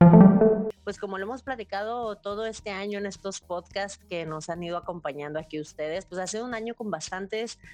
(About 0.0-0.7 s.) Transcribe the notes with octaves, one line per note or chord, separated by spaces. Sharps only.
F3
A3
G3
A3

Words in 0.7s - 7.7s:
pues como lo hemos platicado todo este año en estos podcasts que nos han ido acompañando aquí ustedes, pues ha un año con bastantes,